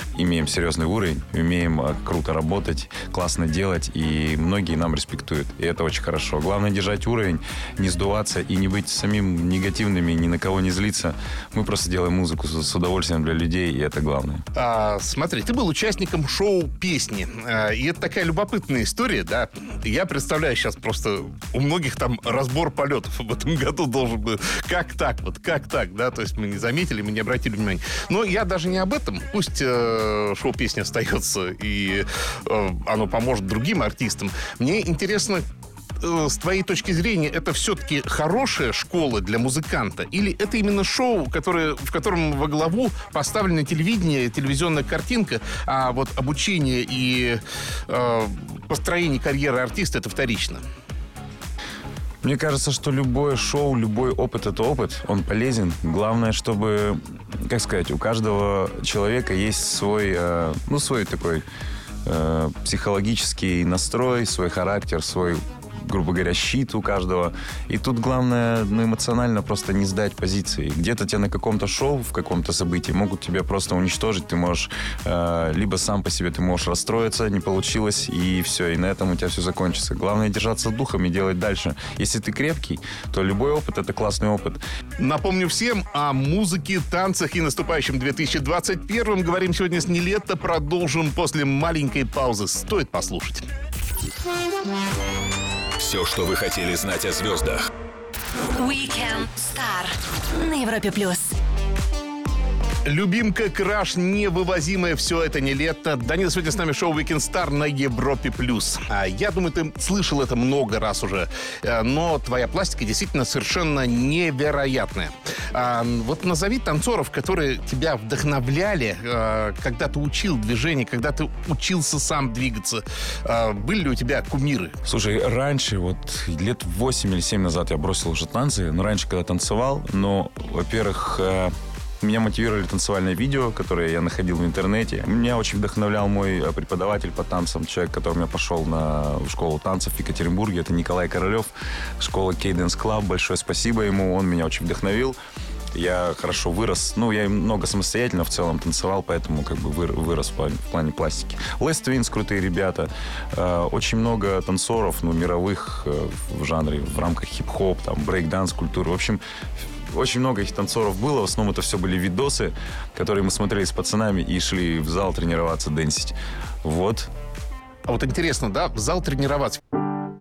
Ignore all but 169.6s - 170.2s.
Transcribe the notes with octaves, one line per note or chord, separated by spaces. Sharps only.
D3 G3 D4 G4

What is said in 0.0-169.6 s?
имеем серьезный уровень, умеем э, круто работать, классно делать, и многие нам респектуют. И это очень хорошо. Главное держать уровень, не сдуваться и не быть самим негативными, ни на кого не злиться. Мы просто делаем музыку с удовольствием для людей, и это главное. А, смотри, ты был участником шоу «Песни». А, и это такая любопытная история, да. Я представляю сейчас просто у многих там разбор полетов в этом году должен быть. Как так? Вот как так, да? То есть мы не заметили, мы не обратили внимания. Но я даже не об этом. Пусть э, шоу «Песни» остается, и э, оно поможет другим артистам. Мне интересно, Э, с твоей точки зрения, это все-таки хорошая школа для музыканта? Или это именно шоу, которое, в котором во главу поставлено телевидение, телевизионная картинка, а вот обучение и э, построение карьеры артиста это вторично? Мне кажется, что любое шоу, любой опыт— это опыт, он полезен. Главное, чтобы, как сказать, у каждого человека есть свой, э, ну, свой такой э, психологический настрой, свой характер, свой грубо говоря, щит у каждого. И тут главное ну, эмоционально просто не сдать позиции. Где-то тебя на каком-то шоу, в каком-то событии могут тебя просто уничтожить. Ты можешь э, либо сам по себе ты можешь расстроиться, не получилось, и все, и на этом у тебя все закончится. Главное держаться духом и делать дальше. Если ты крепкий, то любой опыт это классный опыт. Напомню всем о музыке, танцах и наступающем 2021. Говорим сегодня с Нелетто. Продолжим после маленькой паузы. Стоит послушать. Все, что вы хотели знать о звездах. Weekend Star на Европе плюс. Любимка, краш, невывозимое все это не лето. Данил сегодня с нами шоу Weekend Star на Европе+. плюс. А я думаю, ты слышал это много раз уже. Э, но твоя пластика действительно совершенно невероятная. А, вот назови танцоров, которые тебя вдохновляли, э, когда ты учил движение, когда ты учился сам двигаться. А, были ли у тебя кумиры? Слушай, раньше, вот лет 8 или 7 назад я бросил уже танцы. Но раньше, когда танцевал, но, во-первых, э, меня мотивировали танцевальные видео, которые я находил в интернете. Меня очень вдохновлял мой э, преподаватель по танцам, человек, который я пошел на школу танцев в Екатеринбурге. Это Николай Королев, школа Cadence Club. Большое спасибо ему, он меня очень вдохновил. Я хорошо вырос. Ну, я много самостоятельно в целом танцевал, поэтому как бы вырос в плане, пластики. Лес Твинс крутые ребята. Э, очень много танцоров, ну, мировых э, в жанре, в рамках хип-хоп, там, брейк-данс культуры. В общем, очень много их танцоров было. В основном это все были видосы, которые мы смотрели с пацанами и шли в зал тренироваться, дэнсить. Вот. А вот интересно, да, в зал тренироваться.